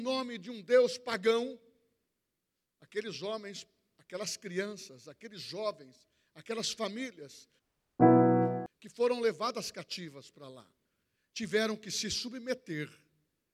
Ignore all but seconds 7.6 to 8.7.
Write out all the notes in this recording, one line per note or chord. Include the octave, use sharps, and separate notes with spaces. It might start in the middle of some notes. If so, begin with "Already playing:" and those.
B2 F#3 B3 E4